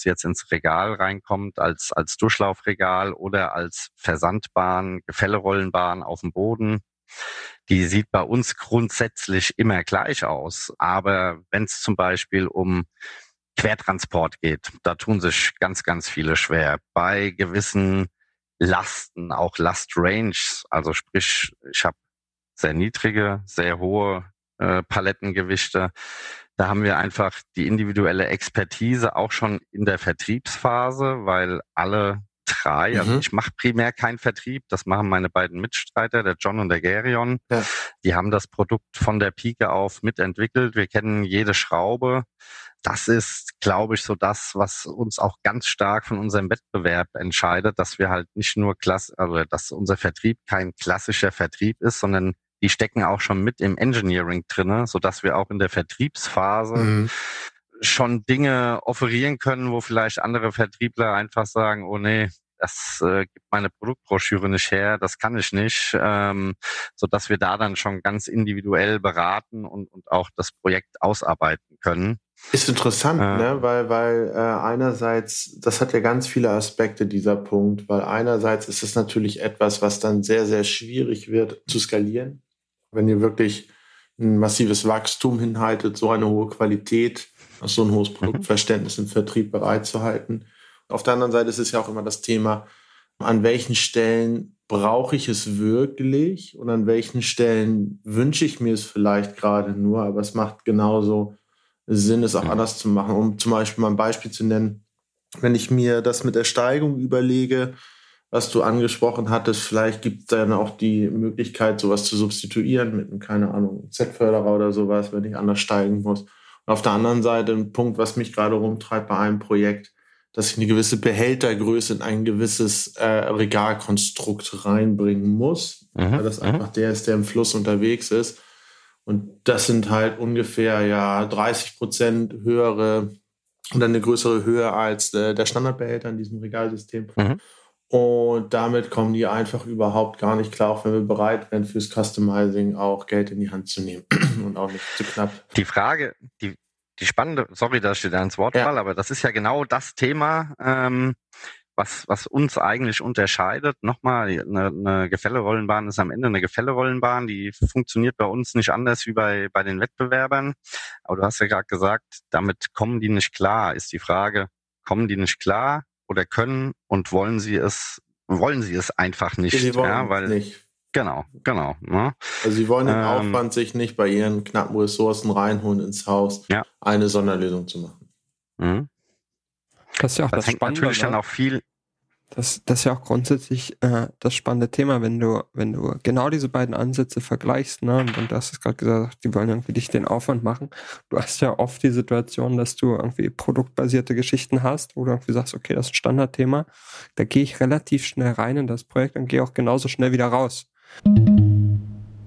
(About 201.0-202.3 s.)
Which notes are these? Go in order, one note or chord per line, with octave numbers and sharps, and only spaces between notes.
G#3
A2
G#3
G#2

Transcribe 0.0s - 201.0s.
sie jetzt ins Regal reinkommt, als, als Durchlaufregal oder als Versandbahn, Gefällerollenbahn auf dem Boden. Die sieht bei uns grundsätzlich immer gleich aus. Aber wenn es zum Beispiel um Quertransport geht, da tun sich ganz, ganz viele schwer. Bei gewissen Lasten, auch Last Range. Also sprich, ich habe sehr niedrige, sehr hohe äh, Palettengewichte. Da haben wir einfach die individuelle Expertise auch schon in der Vertriebsphase, weil alle drei, also mhm. ich mache primär keinen Vertrieb, das machen meine beiden Mitstreiter, der John und der Gerion. Ja. Die haben das Produkt von der Pike auf mitentwickelt. Wir kennen jede Schraube das ist, glaube ich, so das, was uns auch ganz stark von unserem Wettbewerb entscheidet, dass wir halt nicht nur klass, also dass unser Vertrieb kein klassischer Vertrieb ist, sondern die stecken auch schon mit im Engineering drinne, so dass wir auch in der Vertriebsphase mhm. schon Dinge offerieren können, wo vielleicht andere Vertriebler einfach sagen, oh nee, das äh, gibt meine Produktbroschüre nicht her, das kann ich nicht, ähm, so dass wir da dann schon ganz individuell beraten und, und auch das Projekt ausarbeiten können. Ist interessant, äh, ne? weil, weil äh, einerseits, das hat ja ganz viele Aspekte, dieser Punkt, weil einerseits ist es natürlich etwas, was dann sehr, sehr schwierig wird zu skalieren. Wenn ihr wirklich ein massives Wachstum hinhaltet, so eine hohe Qualität, so ein hohes mhm. Produktverständnis im Vertrieb bereitzuhalten. Auf der anderen Seite ist es ja auch immer das Thema, an welchen Stellen brauche ich es wirklich und an welchen Stellen wünsche ich mir es vielleicht gerade nur, aber es macht genauso Sinn, es auch anders zu machen. Um zum Beispiel mal ein Beispiel zu nennen, wenn ich mir das mit der Steigung überlege, was du angesprochen hattest, vielleicht gibt es dann auch die Möglichkeit, sowas zu substituieren mit einem, keine Ahnung, Z-Förderer oder sowas, wenn ich anders steigen muss. Und auf der anderen Seite ein Punkt, was mich gerade rumtreibt bei einem Projekt, dass ich eine gewisse Behältergröße in ein gewisses äh, Regalkonstrukt reinbringen muss, mhm. weil das mhm. einfach der ist, der im Fluss unterwegs ist. Und das sind halt ungefähr ja 30 Prozent höhere und eine größere Höhe als äh, der Standardbehälter in diesem Regalsystem. Mhm. Und damit kommen die einfach überhaupt gar nicht klar, auch wenn wir bereit wären, fürs Customizing auch Geld in die Hand zu nehmen und auch nicht zu knapp. Die Frage, die, die spannende, sorry, dass ich dir da ins Wort ja. fall, aber das ist ja genau das Thema, ähm, was, was uns eigentlich unterscheidet, nochmal, eine, eine Gefällerollenbahn ist am Ende eine Gefällerollenbahn, die funktioniert bei uns nicht anders wie bei, bei den Wettbewerbern. Aber du hast ja gerade gesagt, damit kommen die nicht klar, ist die Frage, kommen die nicht klar oder können und wollen sie es, wollen sie es einfach nicht? Ja, weil, nicht. Genau, genau. Ne? Also sie wollen den ähm, Aufwand sich nicht bei ihren knappen Ressourcen reinholen ins Haus, ja. eine Sonderlösung zu machen. Mhm. Das ist ja auch das, das hängt Spannende, natürlich dann ne? auch viel. Das, das ist ja auch grundsätzlich äh, das spannende Thema, wenn du, wenn du genau diese beiden Ansätze vergleichst, ne, und, und du hast es gerade gesagt, die wollen irgendwie dich den Aufwand machen. Du hast ja oft die Situation, dass du irgendwie produktbasierte Geschichten hast, wo du irgendwie sagst, okay, das ist ein Standardthema. Da gehe ich relativ schnell rein in das Projekt und gehe auch genauso schnell wieder raus.